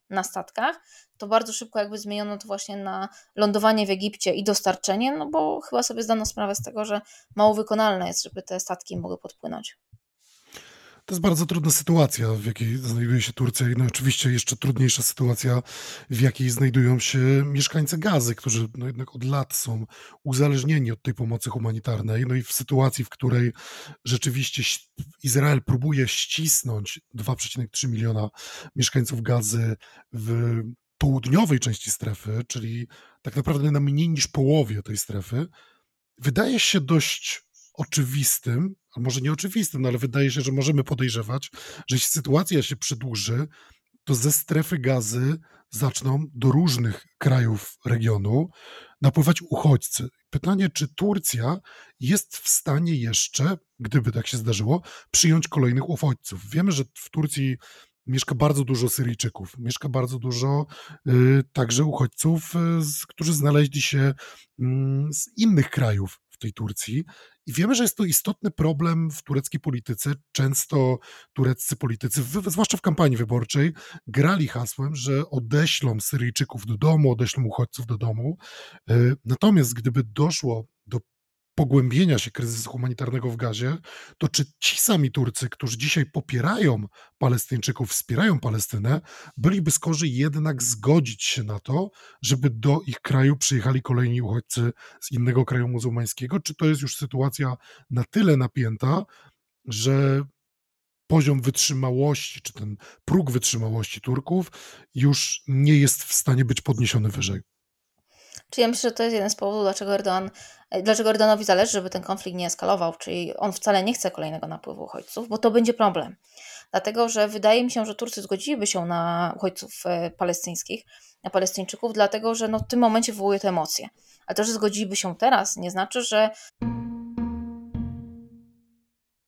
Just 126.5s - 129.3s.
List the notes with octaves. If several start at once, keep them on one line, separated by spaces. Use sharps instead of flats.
C2 A#2 A#3
D#2 A#3
F2 C3 A#3